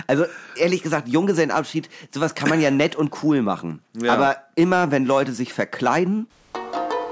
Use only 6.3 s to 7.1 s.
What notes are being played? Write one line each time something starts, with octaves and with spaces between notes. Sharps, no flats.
A#3 F#4
F3 D#4 F5
A4 B4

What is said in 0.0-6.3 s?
Also ehrlich gesagt, Junggesellenabschied, sowas kann man ja nett und cool machen. Ja. Aber immer, wenn Leute sich verkleiden,